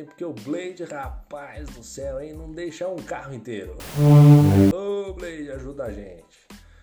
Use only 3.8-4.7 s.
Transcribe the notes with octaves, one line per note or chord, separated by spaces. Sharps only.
D3
G2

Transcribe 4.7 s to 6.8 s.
Ô, Blade, ajuda a gente.